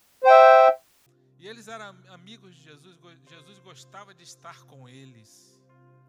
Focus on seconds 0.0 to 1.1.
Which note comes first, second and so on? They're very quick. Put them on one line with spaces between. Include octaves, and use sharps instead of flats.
C5 G5 E5